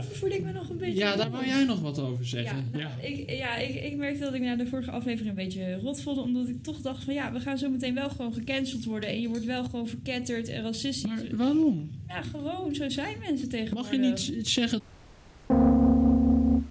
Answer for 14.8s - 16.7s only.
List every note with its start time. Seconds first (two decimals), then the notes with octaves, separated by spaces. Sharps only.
15.50 D2 A#3 C4